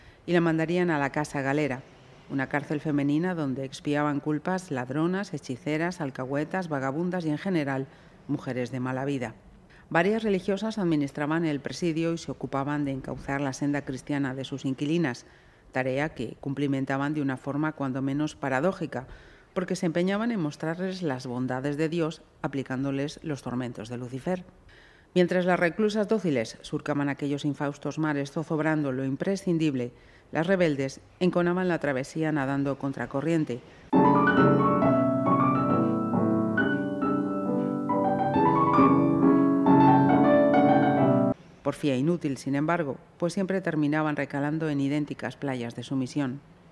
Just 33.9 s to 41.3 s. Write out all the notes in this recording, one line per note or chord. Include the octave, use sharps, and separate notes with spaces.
C#3 F#3 A3 D4 A5
B5
D6
F#6
C#3 F#3 A3 D4 E6
C#6
B2 F#3 C#4 E5
B2 F#3 C#4 C#6
D6
E6
A2 F#3 B3 E4 E6
A2 F#3 B3 E4
C#3 G3 D4 F#6
C#3 G3 D4 E6
D3 G3 B3 D4
D3 G3 B3 D4 B5
G5
G5
F#2 C#3 E3 A5
B5
C#6
B5
D6
F#2 C#3 E3 C#6
C#3 F#3 C#4 E4
C#3 F#3 C#4 E4 A5
A5
G5
D3 A3 C#4 E4 F#5
D5
D3 A3 C#4 E4 F#5
G5
F#5
B2 G3 C#4 E5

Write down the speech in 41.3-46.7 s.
porfía inútil, sin embargo, pues siempre terminaban recalando en idénticas playas de sumisión.